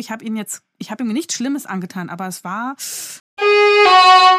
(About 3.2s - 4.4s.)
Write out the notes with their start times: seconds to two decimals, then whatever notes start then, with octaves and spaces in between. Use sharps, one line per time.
3.40 G#4
3.85 F#4